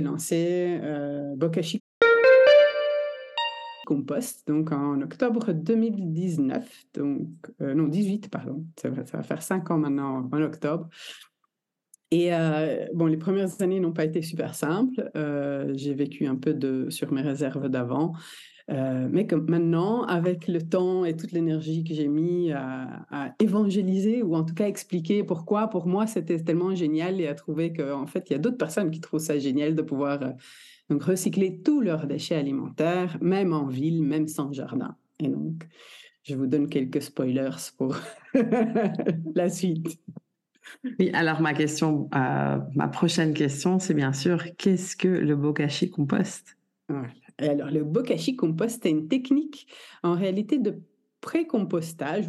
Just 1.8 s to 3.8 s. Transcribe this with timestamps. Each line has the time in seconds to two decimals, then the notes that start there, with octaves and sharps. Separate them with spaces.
2.02 A#4
2.24 C5
2.47 D5
3.38 A#5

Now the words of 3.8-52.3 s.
Compost donc en octobre 2019. Donc, non, 18, pardon. Va, ça va faire cinq ans maintenant en octobre. Et bon, les premières années n'ont pas été super simples. j'ai vécu un peu sur mes réserves d'avant. Euh, mais maintenant, avec le temps et toute l'énergie que j'ai mis à, évangéliser ou en tout cas expliquer pourquoi, pour moi, c'était tellement génial et à trouver qu'en fait, il y a d'autres personnes qui trouvent ça génial de pouvoir euh, donc recycler tous leurs déchets alimentaires, même en ville, même sans jardin. Et donc, je vous donne quelques spoilers pour la suite. Oui, alors ma question, euh, ma prochaine question, c'est bien sûr, qu'est-ce que le bokashi compost? Alors, le bokashi compost, c'est une technique en réalité de pré-compostage